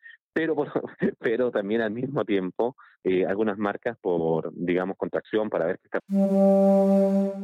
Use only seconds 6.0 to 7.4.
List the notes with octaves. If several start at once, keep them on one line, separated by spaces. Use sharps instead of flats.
G3
G3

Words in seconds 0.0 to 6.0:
pero, pero también al mismo tiempo eh, algunas marcas por, digamos, contracción para ver qué está